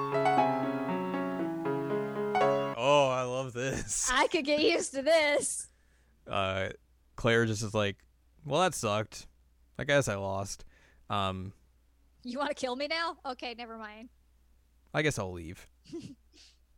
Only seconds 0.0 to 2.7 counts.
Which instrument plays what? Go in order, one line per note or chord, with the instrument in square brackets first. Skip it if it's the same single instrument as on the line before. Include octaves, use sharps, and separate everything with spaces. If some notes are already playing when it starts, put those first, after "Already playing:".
Already playing: [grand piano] C#3 A5 C#6
C#3 E5
F#5
C3 E5 G#5
C#4
F#3
C#4
E3
C#3
G#3
G#3
F#5
C#3 C#5 E5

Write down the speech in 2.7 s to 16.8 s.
"Oh, I love this." I could get used to this." uh, Claire just is like, "Well, that sucked. I guess I lost. Um, You want to kill me now? Okay, never mind. I guess I'll leave."